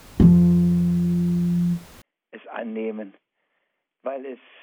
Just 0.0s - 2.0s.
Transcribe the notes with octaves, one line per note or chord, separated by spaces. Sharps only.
F2 F3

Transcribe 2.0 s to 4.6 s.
es annehmen, weil es